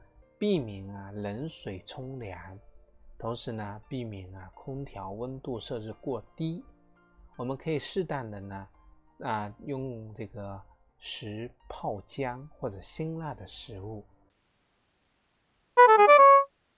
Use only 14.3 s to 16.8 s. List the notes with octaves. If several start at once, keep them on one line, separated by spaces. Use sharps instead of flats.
B4
A4
G#4
D5
C#5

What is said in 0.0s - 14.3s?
避免啊冷水冲凉，同时呢，避免啊空调温度设置过低。我们可以适当的呢，啊用这个食泡姜或者辛辣的食物，